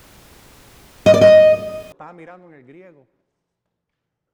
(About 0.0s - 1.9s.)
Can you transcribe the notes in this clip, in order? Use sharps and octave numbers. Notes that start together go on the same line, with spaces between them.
D#5
D5
D#5